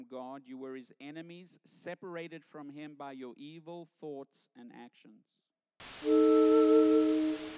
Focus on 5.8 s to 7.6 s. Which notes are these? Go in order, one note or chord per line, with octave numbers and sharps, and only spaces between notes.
D#4 A4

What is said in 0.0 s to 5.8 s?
God. You were his enemies, separated from him by your evil thoughts and actions.